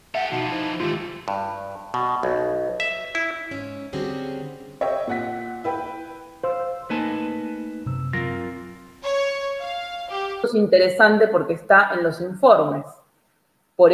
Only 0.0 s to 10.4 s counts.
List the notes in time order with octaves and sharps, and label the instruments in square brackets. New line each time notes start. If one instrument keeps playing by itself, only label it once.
[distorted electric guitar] G4 A4 [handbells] E5 [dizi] F#5
[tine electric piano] B2 D#4 F#4 [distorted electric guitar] E3 F3 [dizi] A5
[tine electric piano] D#4 E4 C5
[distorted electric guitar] G#2 A3 [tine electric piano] D#3 G#3 G4 [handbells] F4
[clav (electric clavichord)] G2
B2
B1
E5
E4
[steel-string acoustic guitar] G#2 C#4
D3 G3 C4 C#4 F#4 G#4
[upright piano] C#5 D#5 E5 G5
A#2 F#5 B6
E4 B4 G5 B5
[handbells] C5 [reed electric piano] F5 C6 E6
[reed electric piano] A3 A#3 D#4 [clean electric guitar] B4 G#5 A5
[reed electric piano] F#2 E6 [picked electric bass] C3
[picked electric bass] F#3 C4 [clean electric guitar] F4 A#4 [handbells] A#6
[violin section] C#5
F5
G4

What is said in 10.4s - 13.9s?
es interesante porque está en los informes. Por